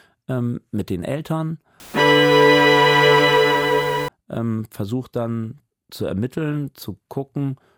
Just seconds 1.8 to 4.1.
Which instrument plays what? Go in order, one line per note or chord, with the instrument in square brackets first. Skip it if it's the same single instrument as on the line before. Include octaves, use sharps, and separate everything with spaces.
[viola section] D3 B4 B5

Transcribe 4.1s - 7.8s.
ähm, versucht dann zu ermitteln, zu gucken,